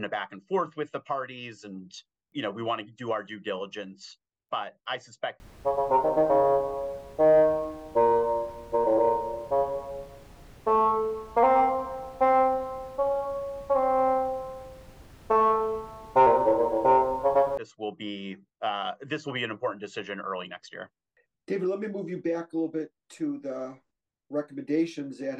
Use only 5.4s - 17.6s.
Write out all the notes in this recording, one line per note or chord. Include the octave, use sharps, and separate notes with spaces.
C#3
C#3
C3
D#3
D#3
C#3
D#3
A#2
A#2
A2
A#2
C#3
A3
A#3
C4
C4
C#4
C#4
C4
A3
C3
A#2
A2
A#2
A2
C3
C#3
C#3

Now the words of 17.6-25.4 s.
this will be uh, this will be an important decision early next year. David let me move you back a little bit to the recommendations that